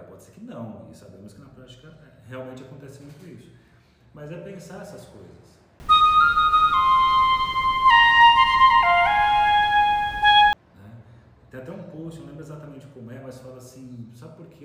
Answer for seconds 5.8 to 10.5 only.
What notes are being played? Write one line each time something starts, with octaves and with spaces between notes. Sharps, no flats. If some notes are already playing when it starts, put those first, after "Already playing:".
D#6
D#6
F6
D#6
D#6
C6
C6
A#5
C6
C6
C6
A#5
F5
G#5
G#5